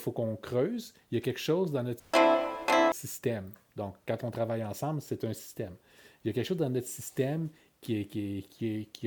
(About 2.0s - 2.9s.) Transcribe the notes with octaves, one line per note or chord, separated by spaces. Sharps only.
D3 C4 E4
D3 C4 E4